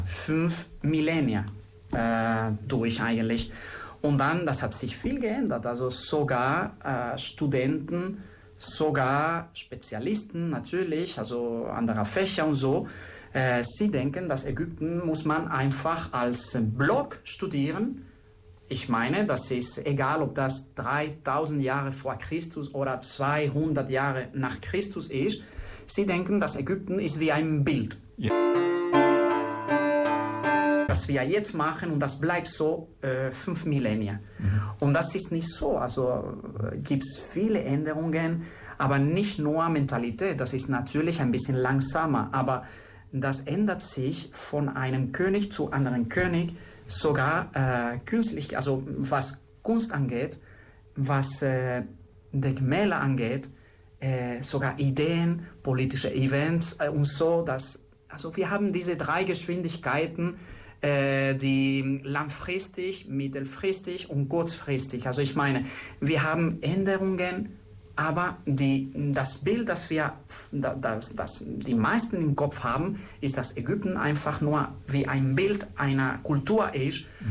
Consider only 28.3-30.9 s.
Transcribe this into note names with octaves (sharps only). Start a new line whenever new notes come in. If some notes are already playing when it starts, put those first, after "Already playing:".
Already playing: A3 D4 F4
F3
A3 D4 F4
A2
G3 D4
A2
G3 D4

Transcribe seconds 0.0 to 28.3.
fünf Millennia äh, durch eigentlich. Und dann, das hat sich viel geändert, also sogar äh, Studenten, sogar Spezialisten natürlich, also anderer Fächer und so, äh, sie denken, dass Ägypten muss man einfach als Block studieren, ich meine, das ist egal, ob das 3000 Jahre vor Christus oder 200 Jahre nach Christus ist. Sie denken, dass Ägypten ist wie ein Bild, Ja.